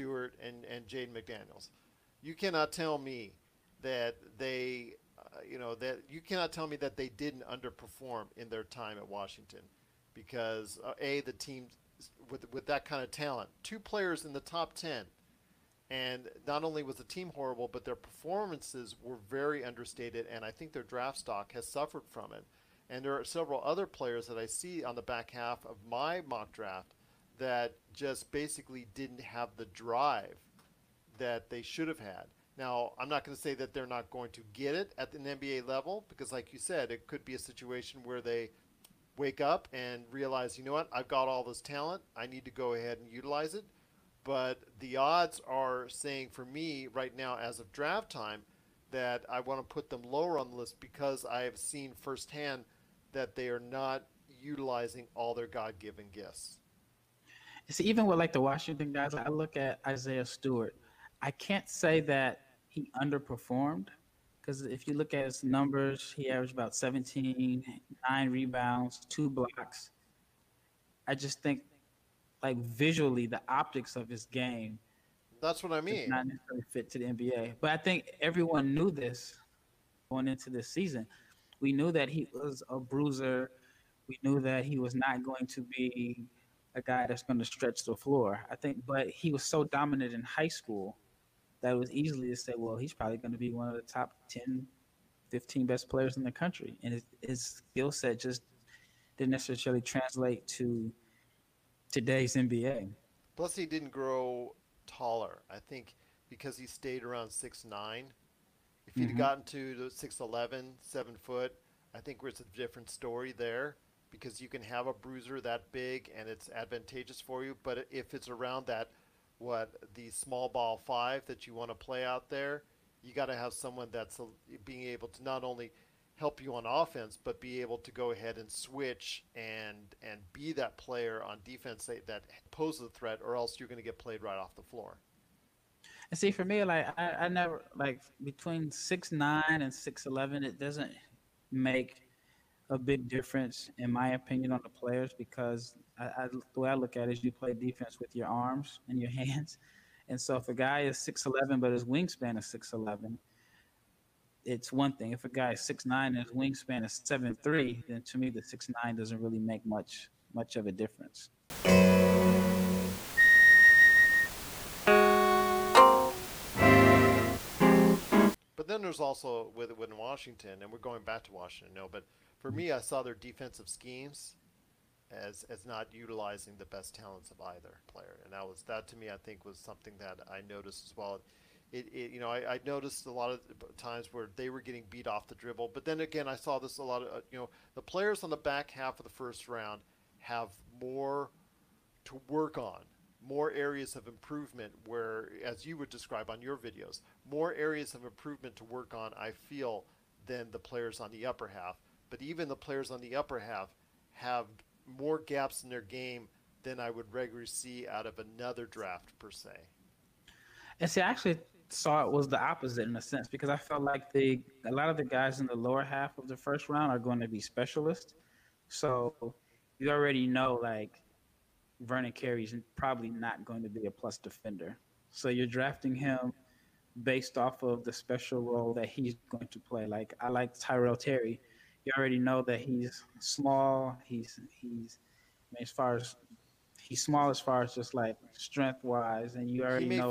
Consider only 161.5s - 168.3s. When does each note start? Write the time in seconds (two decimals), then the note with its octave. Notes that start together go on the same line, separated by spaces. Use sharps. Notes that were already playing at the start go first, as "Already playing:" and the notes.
161.65 F#2 F#3 A3 B4 C5
163.18 A#6
164.87 G#3 F#4
165.75 A#3 C4
166.58 D#2 G#2 C4 F4 G4 E5
167.60 F3 G#3 C4 G4
168.12 G3 G#3 A#3 D#4 E4 G#4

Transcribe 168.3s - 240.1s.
But then there's also with with Washington, and we're going back to Washington, no, but for me, I saw their defensive schemes as as not utilizing the best talents of either player, and that was that to me. I think was something that I noticed as well. It, it you know I, I noticed a lot of times where they were getting beat off the dribble, but then again I saw this a lot of uh, you know the players on the back half of the first round have more to work on more areas of improvement where as you would describe on your videos more areas of improvement to work on i feel than the players on the upper half but even the players on the upper half have more gaps in their game than i would regularly see out of another draft per se And see, I actually saw it was the opposite in a sense because I felt like the a lot of the guys in the lower half of the first round are going to be specialists. So you already know like Vernon Carey's probably not going to be a plus defender. So you're drafting him based off of the special role that he's going to play. Like I like Tyrell Terry. You already know that he's small. He's he's I mean, as far as he's small as far as just like strength wise, and you already he may know